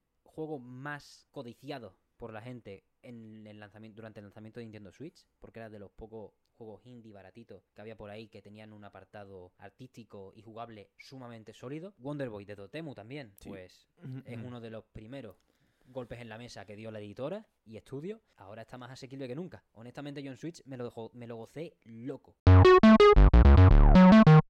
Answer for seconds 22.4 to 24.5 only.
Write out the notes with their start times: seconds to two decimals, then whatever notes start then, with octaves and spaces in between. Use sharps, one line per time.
22.47 F#2
22.65 F#4
22.83 A3
23.00 G#4
23.16 G1
23.34 A#1
23.45 C#2
23.57 F#2
23.71 D1
23.95 F#3
24.12 A3
24.27 D#3